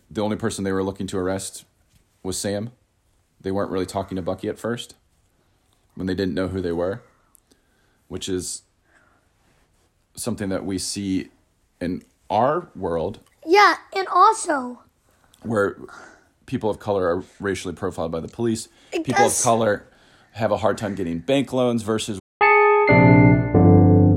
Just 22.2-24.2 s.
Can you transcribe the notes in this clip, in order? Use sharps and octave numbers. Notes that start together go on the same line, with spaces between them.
G#4 A5 C#7
A#1 C3 D4 C7
G1 F2 D3